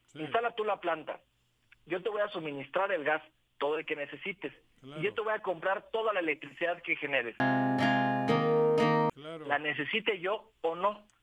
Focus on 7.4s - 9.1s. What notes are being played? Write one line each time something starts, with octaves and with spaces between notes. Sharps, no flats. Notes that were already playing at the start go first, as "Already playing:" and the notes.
Already playing: C3 G#3 C4 F4
C3 G#3 F4
D#3 A#3 D#4
D#3 A#3 D#4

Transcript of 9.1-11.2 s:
Claro. La necesite yo o no.